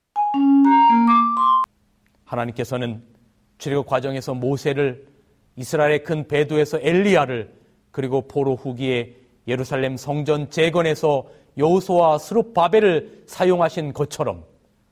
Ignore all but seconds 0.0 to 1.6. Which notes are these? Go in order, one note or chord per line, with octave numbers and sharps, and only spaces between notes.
G#5
C#4
A#5
A#3
D6
C6